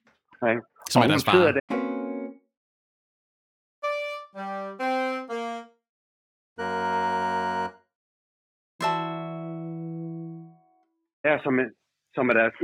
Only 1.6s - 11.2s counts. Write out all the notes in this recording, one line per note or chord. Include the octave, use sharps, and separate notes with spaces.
A#3 C4 C#4 F#4 A#4 B4
D5
G3
C4
A#3
F#2 A#3 A#4 F#6
E3 E4 F#4 D5 E5 A5 C6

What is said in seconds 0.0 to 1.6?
Ja. Som og er deres sidder far.